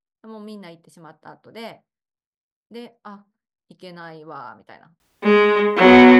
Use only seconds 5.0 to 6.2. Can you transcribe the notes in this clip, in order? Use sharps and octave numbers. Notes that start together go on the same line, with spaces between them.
G#3
F#3 B3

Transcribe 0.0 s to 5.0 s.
もうみんな行ってしまった後で、で、あ、行けないわ、みたいな。